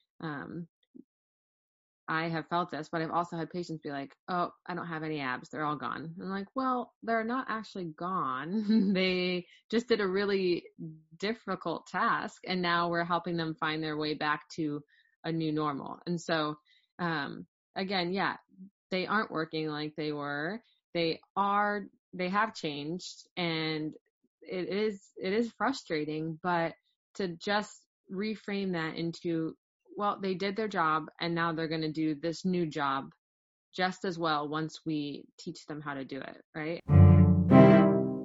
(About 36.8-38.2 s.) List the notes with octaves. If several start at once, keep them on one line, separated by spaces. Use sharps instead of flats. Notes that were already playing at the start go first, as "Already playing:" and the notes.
F#2 D3 F3
C3 D#3 G3 C4 E4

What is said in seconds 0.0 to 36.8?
um, I have felt this, but I've also had patients be like, "Oh, I don't have any abs; they're all gone." I'm like, "Well, they're not actually gone. they just did a really difficult task, and now we're helping them find their way back to a new normal." And so, um, again, yeah, they aren't working like they were. They are. They have changed, and it is it is frustrating, but to just reframe that into well, they did their job and now they're going to do this new job just as well once we teach them how to do it, right?